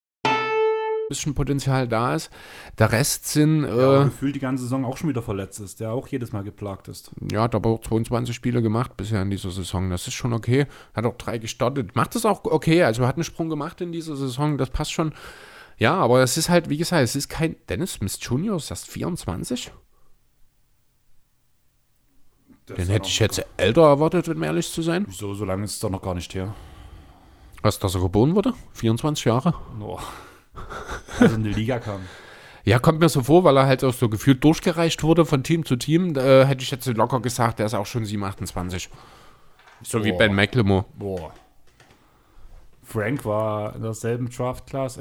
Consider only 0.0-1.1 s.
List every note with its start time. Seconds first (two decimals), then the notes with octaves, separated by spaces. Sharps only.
0.25 A4